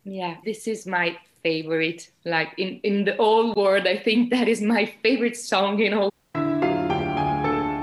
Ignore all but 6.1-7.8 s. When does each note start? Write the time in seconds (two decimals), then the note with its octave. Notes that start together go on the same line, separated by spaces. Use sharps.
6.34 D3 E4 E5
6.62 F#3 F4 F5
6.89 D2 G4 G5
7.17 D2 G#4 G#5
7.44 D3 A4 A5